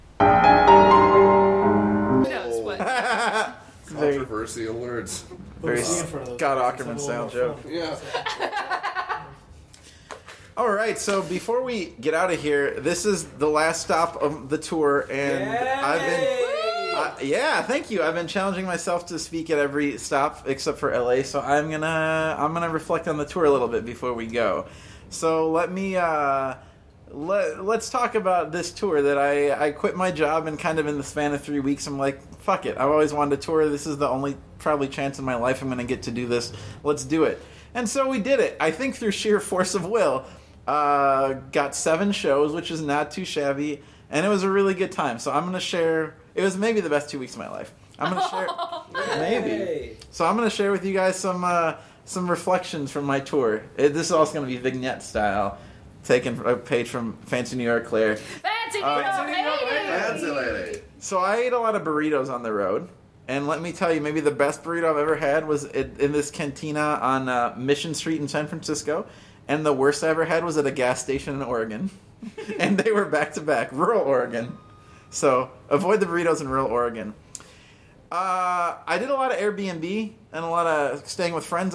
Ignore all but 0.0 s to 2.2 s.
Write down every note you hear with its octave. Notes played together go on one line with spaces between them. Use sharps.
A#1 G5
G#5
G3 A#5
C6
G3
G#2
C3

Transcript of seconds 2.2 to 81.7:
Who knows what? Controversy very, Controversial very See in front of those Scott Aukerman it's a style joke. Yeah. All right, so before we get out of here, this is the last stop of the tour, and I've been. Yeah, thank you. I've been challenging myself to speak at every stop except for LA, so I'm gonna I'm gonna reflect on the tour a little bit before we go. So let me uh, let let's talk about this tour that I I quit my job and kind of in the span of three weeks I'm like fuck it. I've always wanted to tour. This is the only probably chance in my life I'm gonna get to do this. Let's do it. And so we did it. I think through sheer force of will. Uh, got seven shows, which is not too shabby, and it was a really good time. So I'm gonna share. It was maybe the best two weeks of my life. I'm gonna share. maybe. So I'm gonna share with you guys some uh, some reflections from my tour. It, this is also gonna be vignette style, taken a page from Fancy New York Claire. Fancy New Uh, Fancy lady. So I ate a lot of burritos on the road, and let me tell you, maybe the best burrito I've ever had was in, in this cantina on uh, Mission Street in San Francisco, and the worst I ever had was at a gas station in Oregon, and they were back to back, rural Oregon. So avoid the burritos in rural Oregon. Uh, I did a lot of Airbnb and a lot of staying with friends.